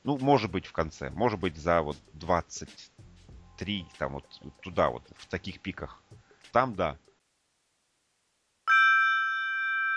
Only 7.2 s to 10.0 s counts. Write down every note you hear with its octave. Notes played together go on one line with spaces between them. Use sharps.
E6 G6 D7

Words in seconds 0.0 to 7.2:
Ну, может быть, в конце. Может быть, за вот 23, там вот туда вот, в таких пиках. Там, да.